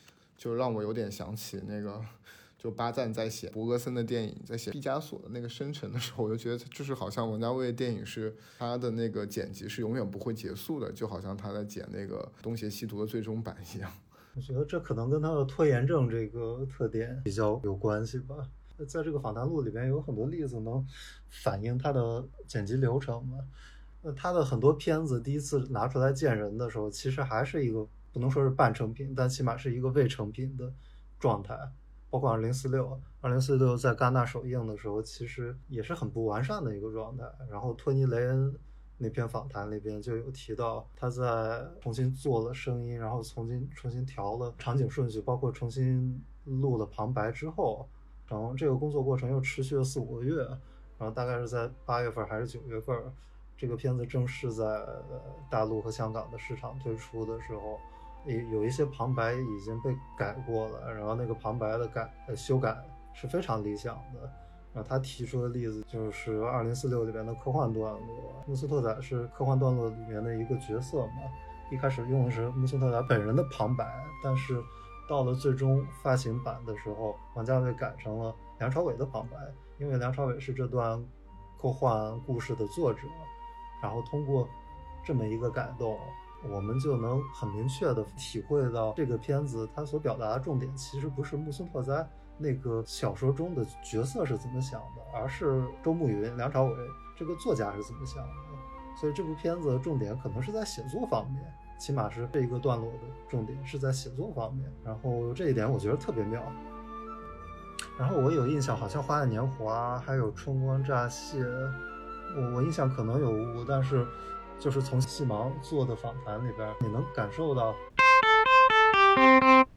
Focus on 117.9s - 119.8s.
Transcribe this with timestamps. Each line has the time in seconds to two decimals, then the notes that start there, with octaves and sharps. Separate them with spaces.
117.99 C5
118.23 A4
118.46 C5
118.70 A4
118.94 G4
119.17 C4
119.42 C4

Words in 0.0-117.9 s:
就让我有点想起那个，就巴赞在写博格森的电影，在写毕加索的那个《生辰》的时候，我就觉得就是好像王家卫电影是他的那个剪辑是永远不会结束的，就好像他在剪那个《东邪西毒》的最终版一样。我觉得这可能跟他的拖延症这个特点比较有关系吧。在这个访谈录里边有很多例子能反映他的剪辑流程嘛？那他的很多片子第一次拿出来见人的时候，其实还是一个不能说是半成品，但起码是一个未成品的状态。包括二零四六，二零四六在戛纳首映的时候，其实也是很不完善的一个状态。然后托尼雷恩那篇访谈里边就有提到，他在重新做了声音，然后重新重新调了场景顺序，包括重新录了旁白之后。然后这个工作过程又持续了四五个月，然后大概是在八月份还是九月份，这个片子正式在大陆和香港的市场推出的时候，有有一些旁白已经被改过了，然后那个旁白的改修改是非常理想的。然后他提出的例子就是《二零四六》里边的科幻段落，穆斯特仔是科幻段落里面的一个角色嘛，一开始用的是穆斯特仔本人的旁白，但是。到了最终发行版的时候，王家卫改成了梁朝伟的旁白，因为梁朝伟是这段科幻故事的作者。然后通过这么一个改动，我们就能很明确的体会到这个片子它所表达的重点，其实不是木村拓哉那个小说中的角色是怎么想的，而是周慕云、梁朝伟这个作家是怎么想的。所以这部片子的重点可能是在写作方面。起码是这一个段落的重点是在写作方面，然后这一点我觉得特别妙。然后我有印象，好像《花样年华》还有《春光乍泄》，我我印象可能有误，但是就是从细芒做的访谈里边，你能感受到，